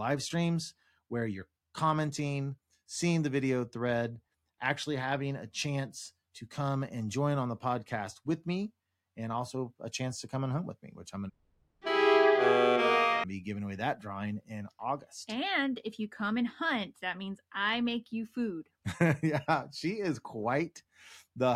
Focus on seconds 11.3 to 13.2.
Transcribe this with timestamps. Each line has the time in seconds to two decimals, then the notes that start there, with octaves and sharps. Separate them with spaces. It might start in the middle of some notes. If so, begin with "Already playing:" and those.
11.86 E4 G4 G#4
12.37 B2
12.77 A#3 D#5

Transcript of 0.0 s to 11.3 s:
live streams where you're commenting seeing the video thread actually having a chance to come and join on the podcast with me and also a chance to come and hunt with me, which I'm going